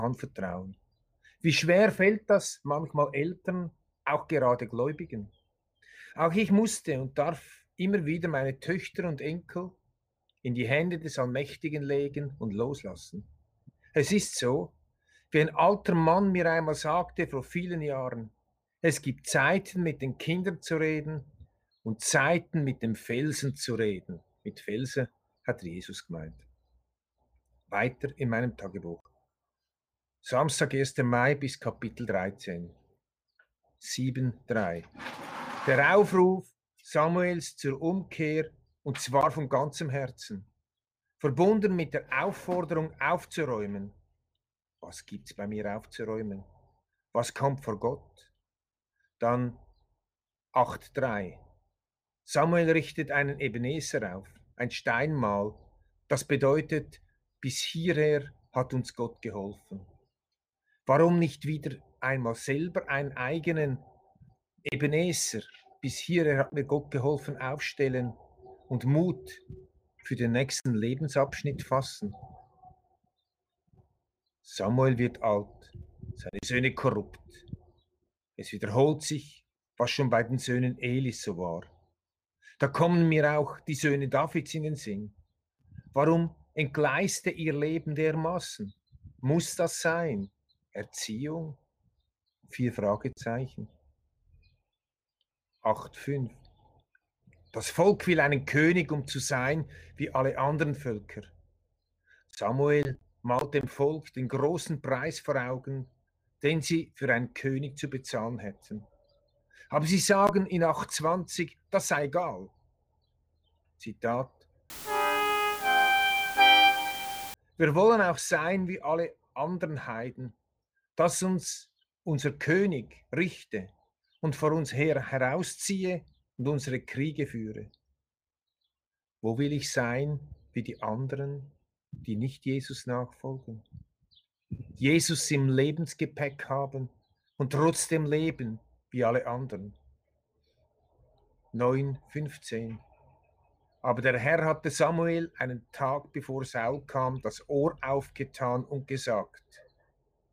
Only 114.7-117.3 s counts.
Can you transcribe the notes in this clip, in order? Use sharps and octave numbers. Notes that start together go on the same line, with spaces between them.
G3 D4 G4 G#4
G#3 C4 F4 G5
C4 D#4 G4 G5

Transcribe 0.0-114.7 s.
anvertrauen. Wie schwer fällt das manchmal Eltern, auch gerade Gläubigen? Auch ich musste und darf immer wieder meine Töchter und Enkel in die Hände des Allmächtigen legen und loslassen. Es ist so, wie ein alter Mann mir einmal sagte vor vielen Jahren, es gibt Zeiten mit den Kindern zu reden und Zeiten mit dem Felsen zu reden. Mit Felsen hat Jesus gemeint. Weiter in meinem Tagebuch. Samstag, 1. Mai bis Kapitel 13. 7.3. Der Aufruf Samuels zur Umkehr und zwar von ganzem Herzen. Verbunden mit der Aufforderung aufzuräumen. Was gibt's bei mir aufzuräumen? Was kommt vor Gott? Dann 8.3. Samuel richtet einen Ebenezer auf, ein Steinmal. Das bedeutet, bis hierher hat uns Gott geholfen. Warum nicht wieder einmal selber einen eigenen Ebenezer, bis hierher hat mir Gott geholfen, aufstellen und Mut für den nächsten Lebensabschnitt fassen. Samuel wird alt, seine Söhne korrupt. Es wiederholt sich, was schon bei den Söhnen Elis so war. Da kommen mir auch die Söhne Davids in den Sinn. Warum entgleiste ihr Leben dermaßen? Muss das sein? Erziehung? Vier Fragezeichen. 8,5. Das Volk will einen König, um zu sein wie alle anderen Völker. Samuel malt dem Volk den großen Preis vor Augen, den sie für einen König zu bezahlen hätten. Aber sie sagen in 820, das sei egal. Zitat,